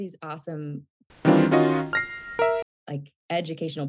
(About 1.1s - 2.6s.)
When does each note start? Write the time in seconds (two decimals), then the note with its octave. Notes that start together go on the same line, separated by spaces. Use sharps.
1.25 D#3 E3 G3 C4 D4 F4
1.51 D#3 C#4 F4 F#4 D#5
1.93 F6 A#6 C7
2.39 A#4 E5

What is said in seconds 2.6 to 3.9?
like educational